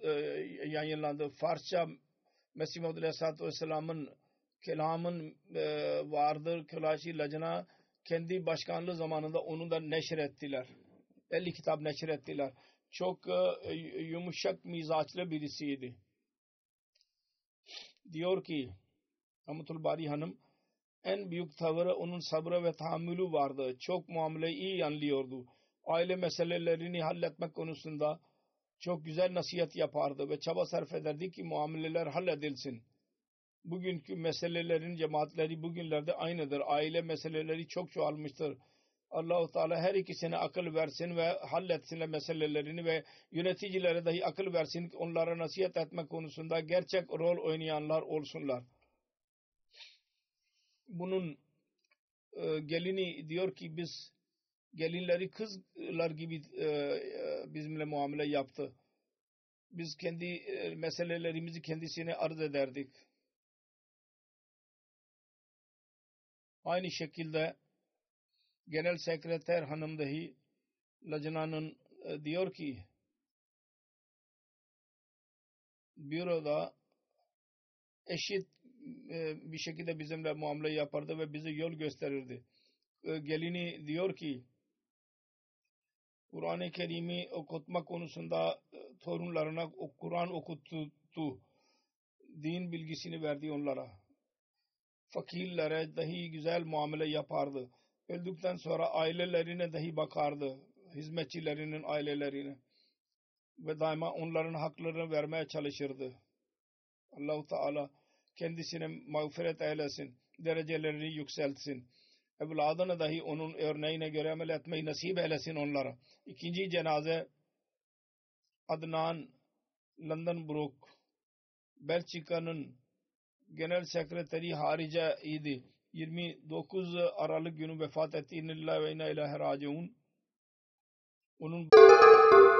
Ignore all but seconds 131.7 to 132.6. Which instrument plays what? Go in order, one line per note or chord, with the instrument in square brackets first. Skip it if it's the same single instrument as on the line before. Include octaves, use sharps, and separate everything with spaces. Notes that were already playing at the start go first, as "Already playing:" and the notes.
[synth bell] A4
G4
A#4
A4
A4
G4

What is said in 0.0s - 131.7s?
e, yayınlandı. Farsça Mesih Muhammed Aleyhisselatü Vesselam'ın kelamın e, vardır. Karachi Lacna kendi başkanlığı zamanında onu da neşrettiler. 50 kitap neşrettiler. Çok e, yumuşak mizaçlı birisiydi. Diyor ki Rahmetul Bari Hanım en büyük tavırı onun sabrı ve tahammülü vardı. Çok muameleyi iyi anlıyordu. Aile meselelerini halletmek konusunda çok güzel nasihat yapardı ve çaba sarf ederdi ki muameleler halledilsin. Bugünkü meselelerin cemaatleri bugünlerde aynıdır. Aile meseleleri çok çoğalmıştır. Allahu Teala her ikisine akıl versin ve halletsinler meselelerini ve yöneticilere dahi akıl versin ki onlara nasihat etmek konusunda gerçek rol oynayanlar olsunlar. Bunun e, gelini diyor ki biz gelinleri kızlar gibi e, e, bizimle muamele yaptı. Biz kendi e, meselelerimizi kendisine arz ederdik. Aynı şekilde genel sekreter hanım dahi Lacna'nın e, diyor ki büroda eşit bir şekilde bizimle muamele yapardı ve bize yol gösterirdi. Gelini diyor ki Kur'an-ı Kerim'i okutma konusunda e, torunlarına Kur'an okuttu. Din bilgisini verdi onlara. Fakirlere dahi güzel muamele yapardı. Öldükten sonra ailelerine dahi bakardı. Hizmetçilerinin ailelerine. Ve daima onların haklarını vermeye çalışırdı. Allahu Teala kendisine mağfiret eylesin. Derecelerini yükseltsin evladına dahi onun örneğine göre amel etmeyi nasip eylesin onlara. İkinci cenaze Adnan London Brook Belçika'nın genel sekreteri harice idi. 29 Aralık günü vefat etti. İnnillah ve inna ilahe raciun. Onun